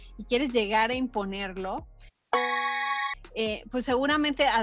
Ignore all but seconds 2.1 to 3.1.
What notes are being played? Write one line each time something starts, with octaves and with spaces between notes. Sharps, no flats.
B3 G#5 C#6 A#6 B6